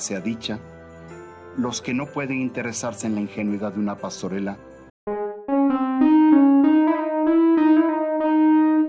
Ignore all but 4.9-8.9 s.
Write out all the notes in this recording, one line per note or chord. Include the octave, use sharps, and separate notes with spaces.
G#3
C#4
C4
D#4
C#4
D#4
E4
D#4
E4
D#4
E4
D#4
D#4